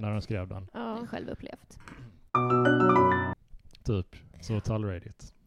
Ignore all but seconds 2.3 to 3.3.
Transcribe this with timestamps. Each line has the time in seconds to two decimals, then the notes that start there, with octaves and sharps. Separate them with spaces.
2.34 B2 D6
2.50 B2 E6
2.65 D4 F#6
2.80 F#3 E6
2.89 D6
2.96 F#2 B5
3.12 A6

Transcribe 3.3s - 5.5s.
Typ. Så tolerate it.